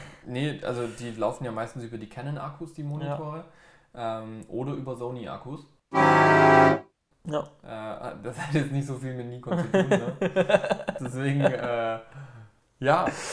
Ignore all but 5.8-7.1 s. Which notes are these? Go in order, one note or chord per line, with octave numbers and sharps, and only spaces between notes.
G#2 D#3 F#3 C#4 E4 G4